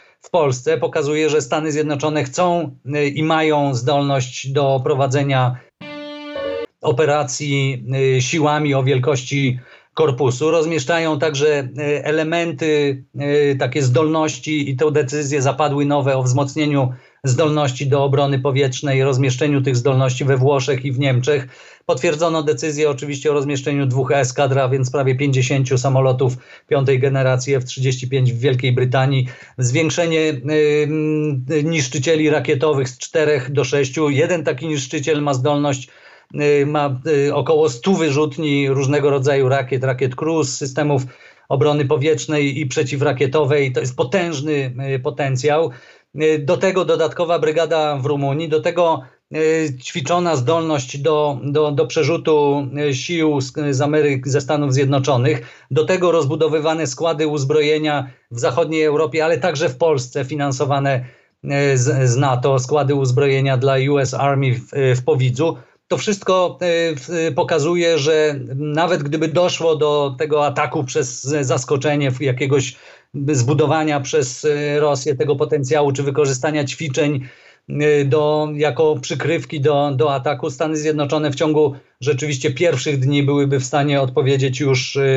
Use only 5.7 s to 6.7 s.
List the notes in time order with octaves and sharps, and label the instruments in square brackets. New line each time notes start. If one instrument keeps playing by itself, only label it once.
[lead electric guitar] D4
[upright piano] C#5
A#4